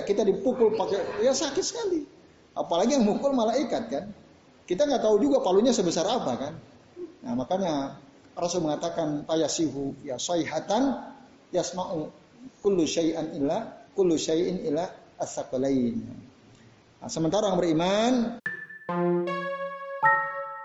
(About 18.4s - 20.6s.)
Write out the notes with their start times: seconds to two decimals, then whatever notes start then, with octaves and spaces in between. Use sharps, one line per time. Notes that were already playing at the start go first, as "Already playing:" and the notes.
18.46 A6
18.89 F3
19.27 C#5
20.03 A5 E6 A#6